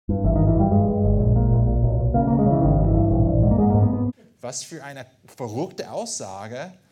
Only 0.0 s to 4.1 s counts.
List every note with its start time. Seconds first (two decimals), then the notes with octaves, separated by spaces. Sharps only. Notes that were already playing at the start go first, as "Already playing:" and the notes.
0.09 G2
0.24 G#1 E3
0.36 D#3
0.40 G#1
0.47 E3
0.56 G2 G3
0.71 G2 G#3
0.88 G2
1.04 G1
1.19 A#1
1.36 A#2
1.51 A#1
1.67 A#2
1.83 B1
2.00 B1
2.14 C#3 A#3
2.27 C#3 A#3
2.39 G#3
2.46 C#3 E3
2.62 G#1 D#3
2.79 G2
2.86 E3
2.94 G2
3.11 A#1
3.26 A#1
3.42 G#2
3.51 A#3
3.57 G#2 G#3
3.70 A#3
3.74 G#2
3.82 B3
3.93 B3